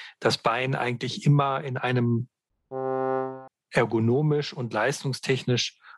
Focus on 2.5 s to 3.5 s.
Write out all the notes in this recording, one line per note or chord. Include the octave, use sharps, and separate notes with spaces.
C3